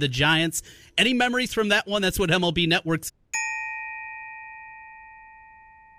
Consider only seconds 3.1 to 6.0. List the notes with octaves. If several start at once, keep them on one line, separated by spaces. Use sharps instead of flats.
A5 A#6 D7 D#7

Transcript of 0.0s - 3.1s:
the Giants. Any memories from that one? That's what MLB Network's